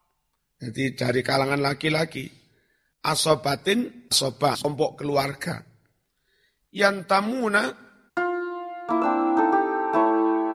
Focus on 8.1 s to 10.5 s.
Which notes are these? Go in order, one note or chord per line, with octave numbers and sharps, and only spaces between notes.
F4
A#3 E4
C4 D4 E6
D#4 A4
G4
A3 E4 C#5